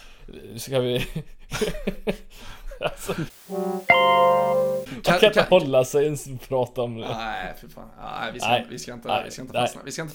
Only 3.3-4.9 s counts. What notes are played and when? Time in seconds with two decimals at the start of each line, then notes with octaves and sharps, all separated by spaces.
3.50 F#3 G3
3.90 D2 G3 C5 F5 A#5 C6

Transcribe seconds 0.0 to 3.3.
Ska vi... Alltså,